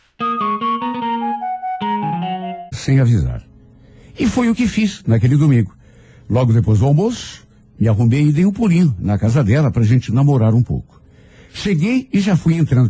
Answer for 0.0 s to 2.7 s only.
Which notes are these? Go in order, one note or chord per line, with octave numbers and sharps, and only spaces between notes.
A#3 D#6
D#6
G#3 C#6
A#3 C#6
B3 A#5
B3
A#3 A#5
G#5
F#5
F#5
G#3 A#5
D#3 G#5
F3
F#3 F#5
F5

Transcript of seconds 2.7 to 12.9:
sem avisar. E foi o que fiz naquele domingo. Logo depois do almoço, me arrumei e dei um pulinho na casa dela para a gente namorar um pouco. Cheguei e já fui entrando